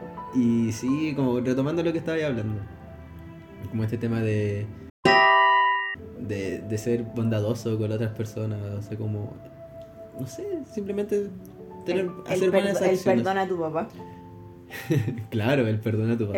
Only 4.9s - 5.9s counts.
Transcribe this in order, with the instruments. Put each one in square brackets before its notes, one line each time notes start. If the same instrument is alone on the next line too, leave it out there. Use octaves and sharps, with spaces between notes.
[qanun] G4 D#5 E5 [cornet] B5 [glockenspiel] A#6 B6 F7